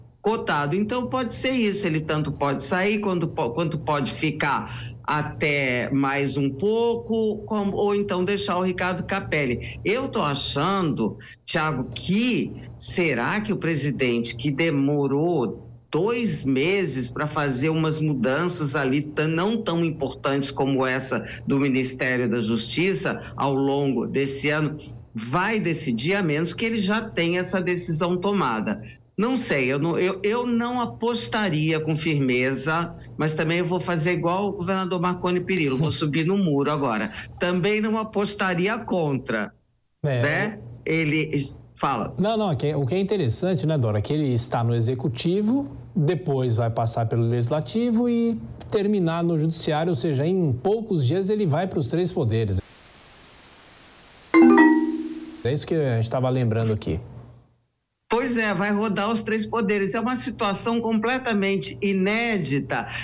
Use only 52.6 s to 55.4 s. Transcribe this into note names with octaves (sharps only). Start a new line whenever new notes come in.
E4
B3
G4
D#4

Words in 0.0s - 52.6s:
cotado. Então pode ser isso, ele tanto pode sair quanto, quanto pode ficar até mais um pouco, como, ou então deixar o Ricardo Capelli. Eu tô achando, Tiago, que será que o presidente que demorou dois meses para fazer umas mudanças ali não tão importantes como essa do Ministério da Justiça ao longo desse ano vai decidir, a menos que ele já tenha essa decisão tomada. Não sei, eu não, eu, eu não apostaria com firmeza, mas também eu vou fazer igual o governador Marconi Perillo, vou subir no muro agora. Também não apostaria contra, é. né? ele fala. Não, não, o que é interessante, né, Dora, é que ele está no executivo, depois vai passar pelo legislativo e terminar no judiciário, ou seja, em poucos dias ele vai para os três poderes.